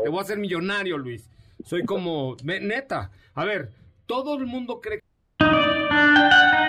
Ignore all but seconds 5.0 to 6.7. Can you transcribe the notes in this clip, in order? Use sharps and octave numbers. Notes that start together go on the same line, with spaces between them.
D#4
D5
D4
G5
F#5
D#4